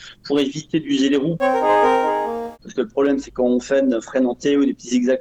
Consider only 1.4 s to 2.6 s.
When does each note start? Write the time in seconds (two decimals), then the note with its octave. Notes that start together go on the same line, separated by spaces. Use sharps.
1.41 C4 C#5
1.54 A#4
1.61 D#4 G#4
1.69 C5
1.82 C4 A#4
2.03 D#4 G#4
2.25 A#3